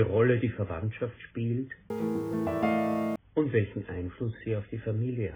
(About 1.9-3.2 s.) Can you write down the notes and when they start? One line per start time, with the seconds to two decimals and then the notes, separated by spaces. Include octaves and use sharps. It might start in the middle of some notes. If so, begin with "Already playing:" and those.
Already playing: A2 G#4 A#4
2.00 E3 A3
2.15 A2
2.31 E3 A3
2.46 A2 D5 E5
2.62 A3 D#5 F5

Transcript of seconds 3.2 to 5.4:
und welchen Einfluss sie auf die Familie